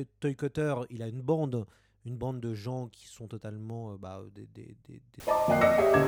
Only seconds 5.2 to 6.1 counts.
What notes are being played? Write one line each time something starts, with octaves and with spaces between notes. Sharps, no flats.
C5 D#5 A5 A#5 D6
F2 A#3 D#5 G5 F#6 C7
D5 D#5 D6 E6 A#6 C#7
G4 G#4 C#5 D#5 E5
D#1 C#3 D6 G#6 E7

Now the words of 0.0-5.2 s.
Toy Cutter, il a une bande, une bande de gens qui sont totalement bah, des, des, des,